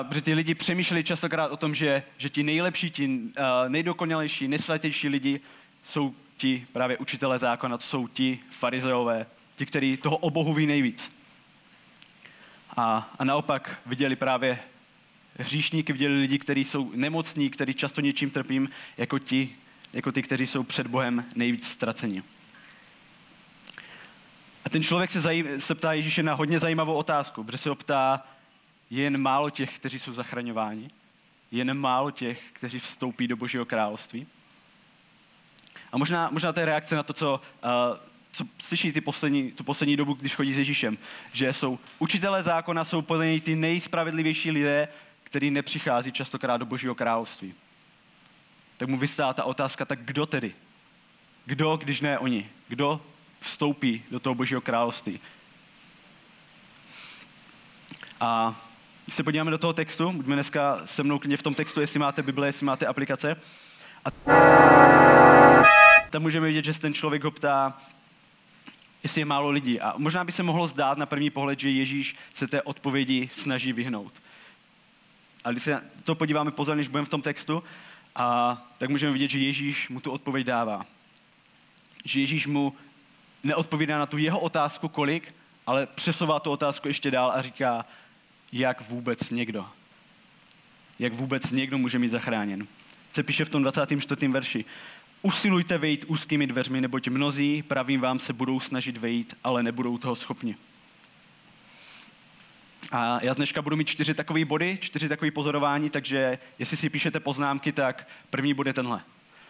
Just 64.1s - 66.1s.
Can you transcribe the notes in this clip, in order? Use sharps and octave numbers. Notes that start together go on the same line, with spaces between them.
F2 C3 D#3 B3 C#4 D4
D#5 E5 G#5 D#6